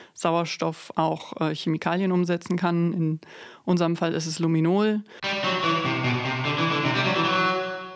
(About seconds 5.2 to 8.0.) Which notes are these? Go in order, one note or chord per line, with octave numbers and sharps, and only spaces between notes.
G3
F#3
E3
C3
B2
C3
D3
E3
D3
C3
G3
F#3
E3
F#3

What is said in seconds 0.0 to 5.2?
Sauerstoff auch äh, Chemikalien umsetzen kann. In unserem Fall ist es Luminol.